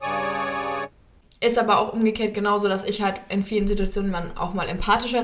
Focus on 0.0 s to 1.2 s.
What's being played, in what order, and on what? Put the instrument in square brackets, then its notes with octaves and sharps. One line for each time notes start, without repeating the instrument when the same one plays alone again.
[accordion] G2 C#3 C#5 D5 G#5 D#6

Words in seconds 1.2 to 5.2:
ist aber auch umgekehrt genauso, dass ich halt in vielen Situationen man auch mal empathischer